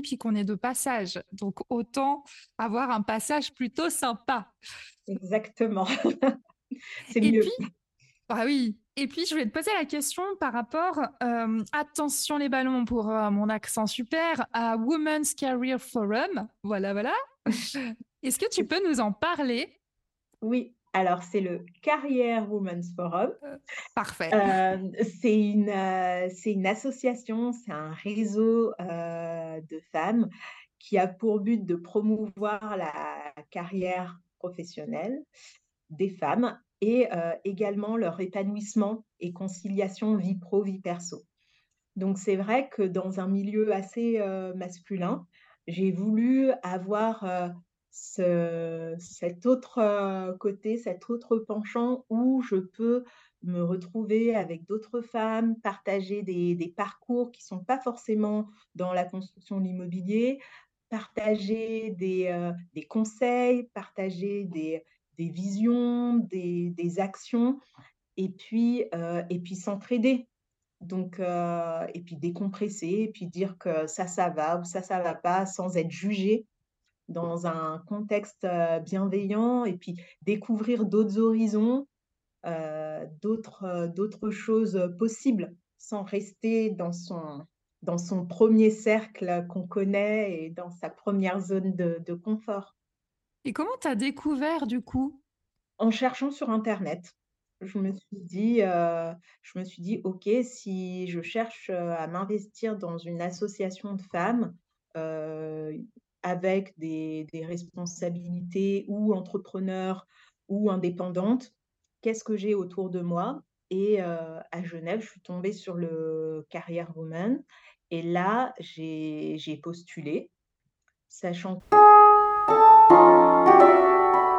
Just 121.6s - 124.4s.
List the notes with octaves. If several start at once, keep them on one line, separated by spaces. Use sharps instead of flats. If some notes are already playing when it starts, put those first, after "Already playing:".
G#4
A4 A5
F3 C#4 D#4 F4
F#4 G4
D5 E5
B5